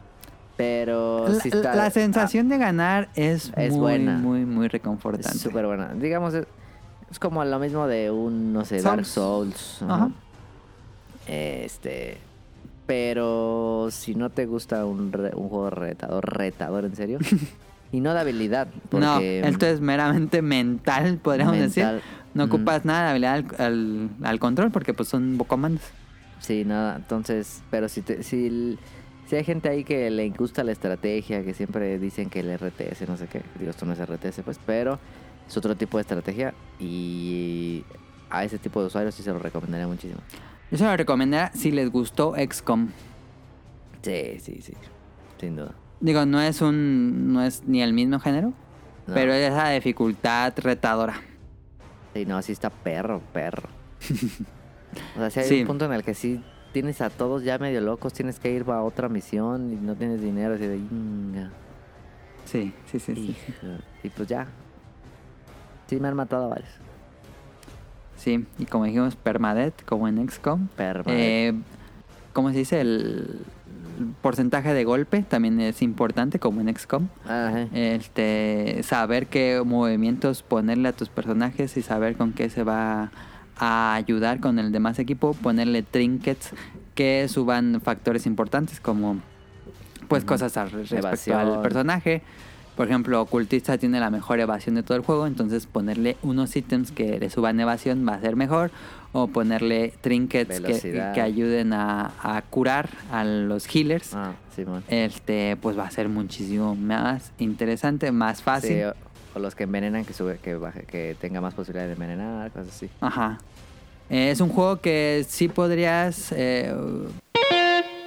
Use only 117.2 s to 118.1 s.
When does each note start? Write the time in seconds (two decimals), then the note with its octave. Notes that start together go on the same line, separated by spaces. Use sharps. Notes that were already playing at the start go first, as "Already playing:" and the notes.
117.35 A#4
117.43 C#5
117.51 F4